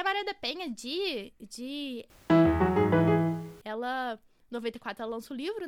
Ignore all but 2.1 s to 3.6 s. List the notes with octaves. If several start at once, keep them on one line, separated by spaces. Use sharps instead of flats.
E3 E4
E2
F#3 F#4
G#2 G#4
E3 B4
G#4